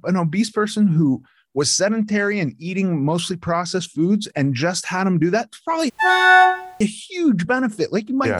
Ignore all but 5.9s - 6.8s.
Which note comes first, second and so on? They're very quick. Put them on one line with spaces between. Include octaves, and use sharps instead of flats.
A5 F#4 F#5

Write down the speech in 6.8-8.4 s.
a huge benefit. Like you might Yes.